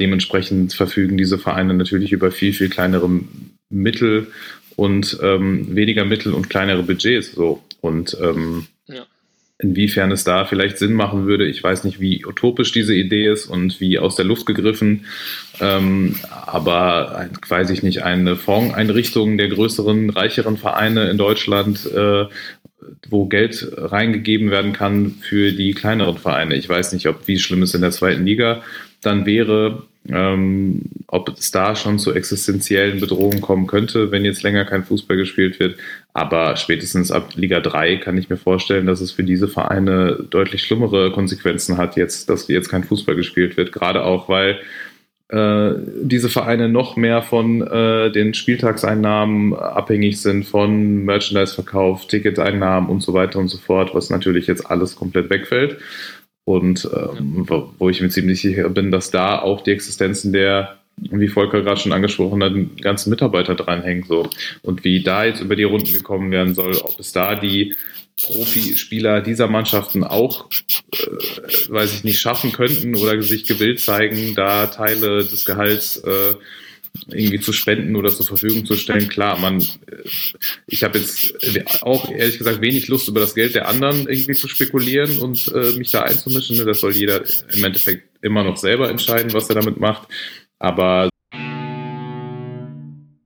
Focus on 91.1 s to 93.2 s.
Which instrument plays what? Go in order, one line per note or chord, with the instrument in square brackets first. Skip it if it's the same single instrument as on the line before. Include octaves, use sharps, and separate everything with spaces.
[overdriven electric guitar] B2 [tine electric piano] D3 A#3 D4